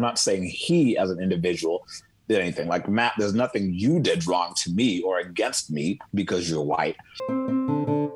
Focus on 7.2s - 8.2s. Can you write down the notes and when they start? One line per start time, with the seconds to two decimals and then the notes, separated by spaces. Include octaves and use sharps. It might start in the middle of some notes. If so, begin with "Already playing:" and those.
Already playing: C5
7.28 C4
7.48 C4
7.68 D3
7.87 D3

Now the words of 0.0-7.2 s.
not saying he as an individual did anything. Like Matt, there's nothing you did wrong to me or against me because you're white